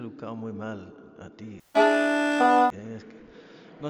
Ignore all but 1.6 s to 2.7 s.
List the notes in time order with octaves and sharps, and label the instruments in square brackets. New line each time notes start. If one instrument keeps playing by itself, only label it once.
[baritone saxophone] D4 [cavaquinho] E4 G#4 A5
[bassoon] B3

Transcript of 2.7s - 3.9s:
¿eh? no